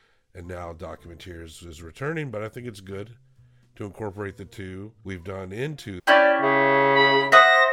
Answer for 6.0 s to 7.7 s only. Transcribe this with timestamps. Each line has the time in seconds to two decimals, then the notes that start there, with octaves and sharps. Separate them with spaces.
6.07 C#4 E4 G4 D5
6.41 C#3 E5
6.94 B5
7.32 C5 E5 F#5 D#6 A#6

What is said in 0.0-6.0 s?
and now Documenteers is returning, but I think it's good to incorporate the two we've done into